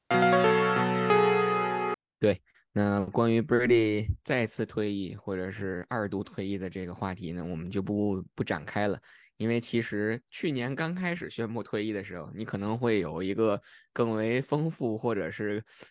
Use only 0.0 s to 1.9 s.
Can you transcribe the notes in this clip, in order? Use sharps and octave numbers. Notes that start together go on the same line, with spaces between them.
B2 F#3 F5
F5
C#5
A4
B2 F#3
G#4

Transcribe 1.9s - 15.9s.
对，那关于 Birdy 再次退役或者是二度退役的这个话题呢，我们就不不展开了。因为其实去年刚开始宣布退役的时候，你可能会有一个更为丰富，或者是